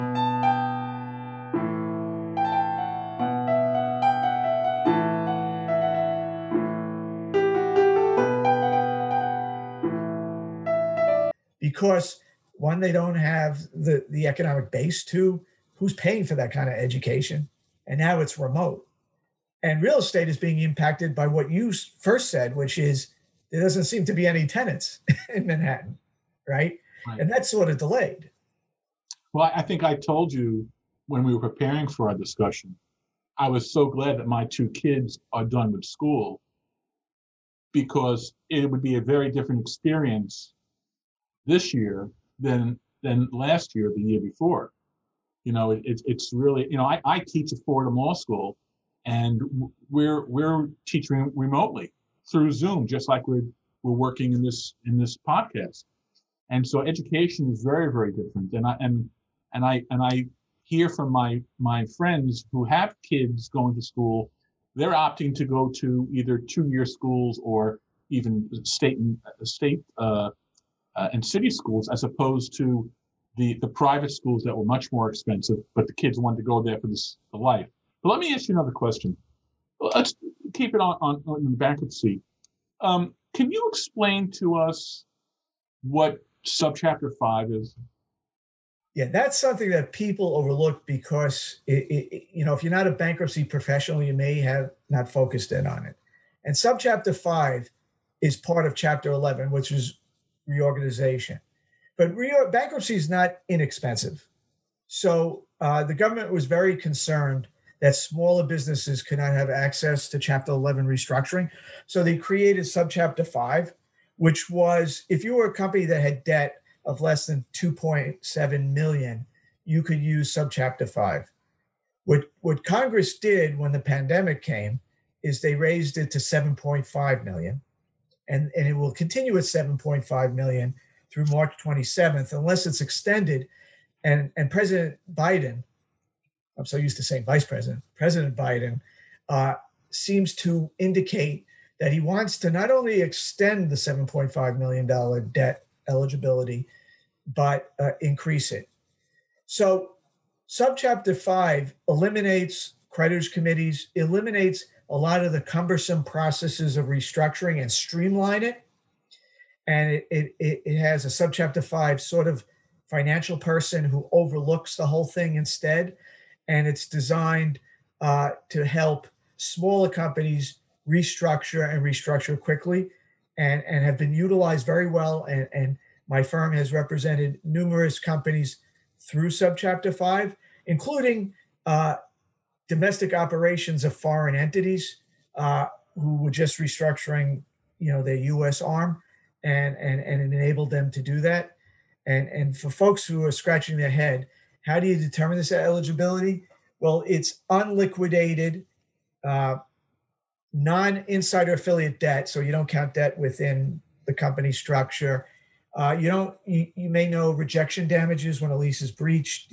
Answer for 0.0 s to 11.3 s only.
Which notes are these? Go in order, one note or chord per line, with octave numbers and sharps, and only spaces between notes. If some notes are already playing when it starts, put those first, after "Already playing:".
Already playing: B2
A5
G5
A2 E3
G5
A5
G5
F#5
B2 F#5
E5
F#5
G5
F#5
E5
F#5
A2 E3 A5
F#5
E5
F#5
E5
A2 E3
G4
F#4
G4
A4
B2 B4
G5
F#5
G5
F#5
G5
F#5
A2 E3
E5
E5
D5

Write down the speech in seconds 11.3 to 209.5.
because one they don't have the the economic base two who's paying for that kind of education and now it's remote and real estate is being impacted by what you first said which is there doesn't seem to be any tenants in manhattan right, right. and that's sort of delayed well i think i told you when we were preparing for our discussion i was so glad that my two kids are done with school because it would be a very different experience this year than than last year, the year before. You know, it, it's really you know I, I teach at Fordham Law School, and we're we're teaching remotely through Zoom, just like we're we're working in this in this podcast. And so education is very very different. And I and and I and I hear from my my friends who have kids going to school they're opting to go to either two-year schools or even state and state uh, uh, and city schools, as opposed to the the private schools that were much more expensive, but the kids wanted to go there for this the life. But let me ask you another question. Let's keep it on on, on bankruptcy. Um, can you explain to us what subchapter five is? Yeah, that's something that people overlook because it, it, you know if you're not a bankruptcy professional, you may have not focused in on it. And subchapter five is part of chapter 11, which is reorganization. But re- bankruptcy is not inexpensive. So uh, the government was very concerned that smaller businesses could not have access to chapter 11 restructuring. So they created subchapter five, which was if you were a company that had debt of less than 2.7 million, you could use subchapter 5. What what Congress did when the pandemic came is they raised it to 7.5 million and, and it will continue at 7.5 million through March 27th unless it's extended and and President Biden I'm so used to saying Vice President President Biden uh, seems to indicate that he wants to not only extend the 7.5 million dollar debt eligibility, but uh, increase it. So, subchapter five eliminates creditors committees, eliminates a lot of the cumbersome processes of restructuring and streamline it. and it, it, it has a subchapter five sort of financial person who overlooks the whole thing instead. And it's designed uh, to help smaller companies restructure and restructure quickly and, and have been utilized very well. And, and my firm has represented numerous companies through Subchapter 5, including uh, domestic operations of foreign entities uh, who were just restructuring, you know, their U.S. arm, and and and enabled them to do that. And and for folks who are scratching their head, how do you determine this eligibility? Well, it's unliquidated, uh, non-insider affiliate debt, so you don't count debt within the company structure. Uh, you don't. You, you may know rejection damages when a lease is breached.